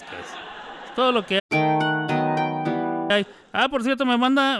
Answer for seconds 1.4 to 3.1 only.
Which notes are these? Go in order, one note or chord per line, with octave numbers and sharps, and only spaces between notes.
D#3 A3 G5
F#5
D#3 F#3 B3 D#5
G5
E3 G3 B3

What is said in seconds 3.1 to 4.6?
hay. Ah, por cierto, me manda,